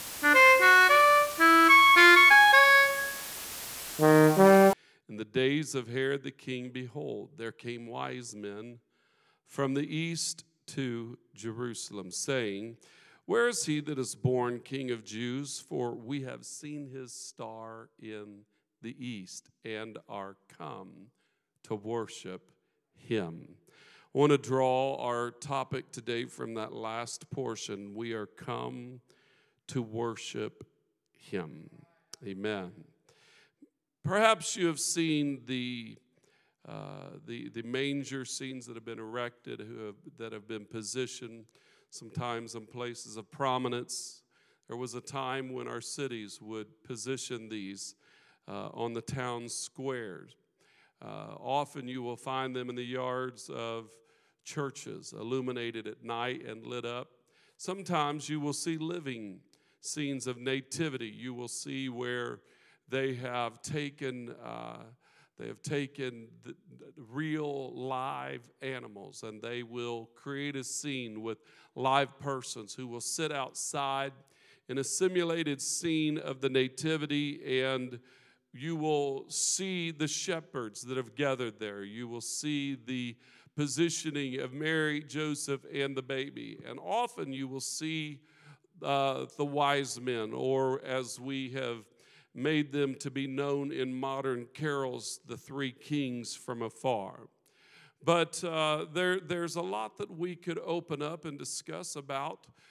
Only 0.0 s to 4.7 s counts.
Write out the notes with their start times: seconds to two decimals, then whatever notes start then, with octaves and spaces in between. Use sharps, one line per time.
0.23 D4
0.34 C5
0.61 F#4
0.89 D5
1.40 E4
1.69 C#6
1.96 F4
2.16 C#6
2.30 G#5
2.53 C#5
4.01 D#3
4.37 G3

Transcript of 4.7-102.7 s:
in the days of Herod the king, behold, there came wise men from the east to Jerusalem, saying, Where is he that is born King of Jews? For we have seen his star in the east and are come to worship him. I want to draw our topic today from that last portion. We are come to worship him. Amen. Perhaps you have seen the uh, the, the manger scenes that have been erected, have, that have been positioned sometimes in places of prominence. There was a time when our cities would position these uh, on the town squares. Uh, often you will find them in the yards of churches, illuminated at night and lit up. Sometimes you will see living scenes of nativity. You will see where they have taken. Uh, they have taken the, real live animals and they will create a scene with live persons who will sit outside in a simulated scene of the Nativity and you will see the shepherds that have gathered there. You will see the positioning of Mary, Joseph, and the baby. And often you will see uh, the wise men, or as we have made them to be known in modern carols, the three kings from afar. But uh, there, there's a lot that we could open up and discuss about